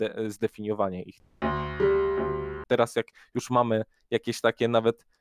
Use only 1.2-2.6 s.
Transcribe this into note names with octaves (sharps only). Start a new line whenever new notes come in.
D2
G3
D2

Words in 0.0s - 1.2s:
zdefiniowanie ich.